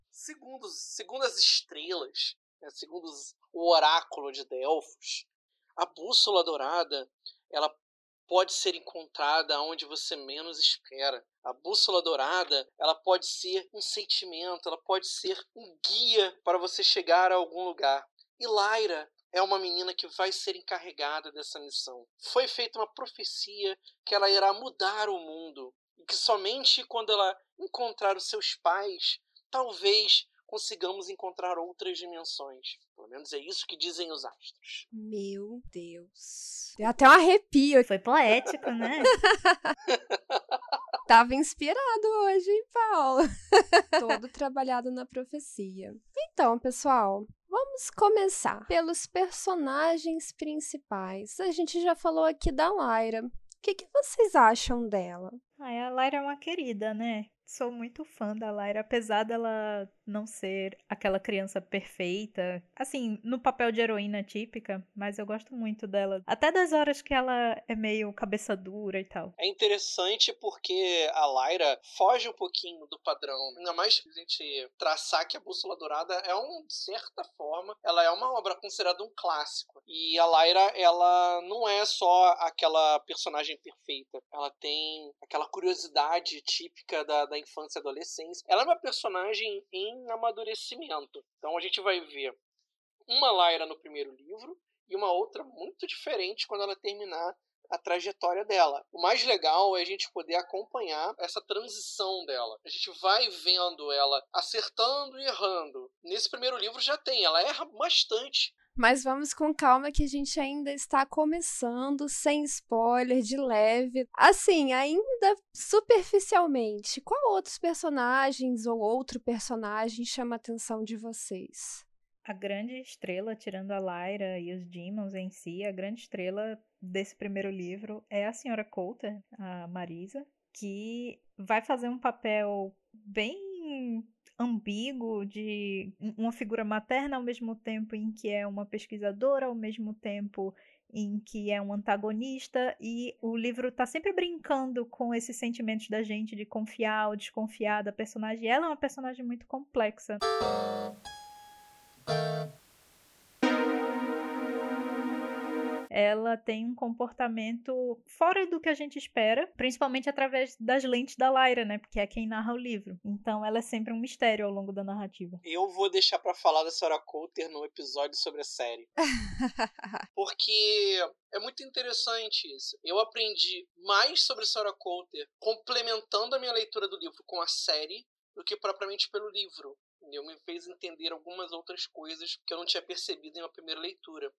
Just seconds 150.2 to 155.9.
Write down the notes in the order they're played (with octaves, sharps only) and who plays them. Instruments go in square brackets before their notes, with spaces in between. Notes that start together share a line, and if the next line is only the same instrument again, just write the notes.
[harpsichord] G4 A4 F5 G#5
G#2 F#3 A#3
G#5
D#3 A3 F5 G5
[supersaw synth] B3 C4 D#4 A#4